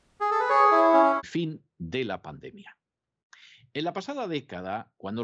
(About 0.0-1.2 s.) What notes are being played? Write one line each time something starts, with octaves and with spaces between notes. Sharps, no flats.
G#4
A4
B4
G#4 C#5
E4
C#4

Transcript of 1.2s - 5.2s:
fin de la pandemia. En la pasada década, cuando